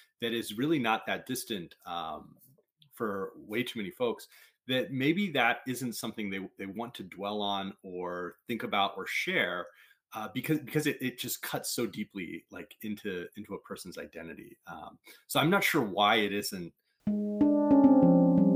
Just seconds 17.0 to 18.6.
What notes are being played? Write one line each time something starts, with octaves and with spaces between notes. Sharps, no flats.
G#3
D4
C#4
C4
F3
G3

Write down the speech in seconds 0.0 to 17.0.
that is really not that distant um, for way too many folks. That maybe that isn't something they they want to dwell on or think about or share. Uh, because because it, it just cuts so deeply like into into a person's identity um, so i'm not sure why it isn't